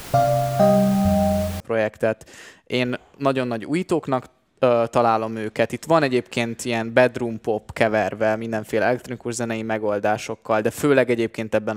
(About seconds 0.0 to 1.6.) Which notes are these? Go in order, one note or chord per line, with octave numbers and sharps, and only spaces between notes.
C3 D5 F5
G3 D#5 G5
F2